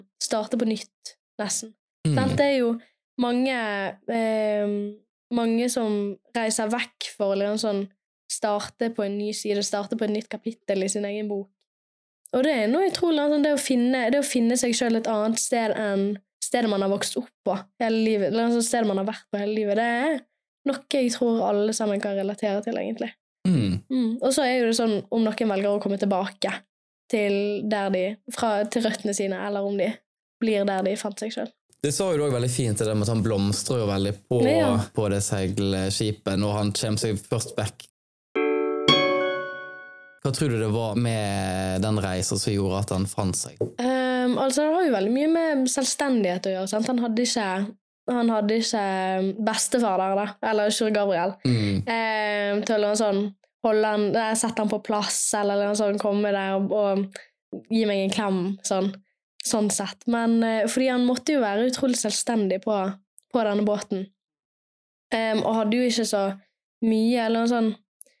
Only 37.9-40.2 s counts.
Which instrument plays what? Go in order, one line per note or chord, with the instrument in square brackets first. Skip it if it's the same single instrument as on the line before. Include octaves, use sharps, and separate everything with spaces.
[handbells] D4 F#4 A4
[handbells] D4 F#4 C#5 [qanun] C#6
[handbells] F#6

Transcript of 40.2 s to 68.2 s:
Hva tror du det var med den reisen som gjorde at han fant seg? Um, altså, det har jo veldig mye med selvstendighet å gjøre. Sant? Han hadde ikke han hadde ikke bestefar der, da, eller Sjur Gabriel, Mm. eh, til å sånn, holde han, eh, sette han på plass, eller noe sånn, komme der og, og gi meg en klem, sånn, sånn sett. Men eh, fordi han måtte jo være utrolig selvstendig på, på denne båten, um, og hadde jo ikke så mye, eller noe sånn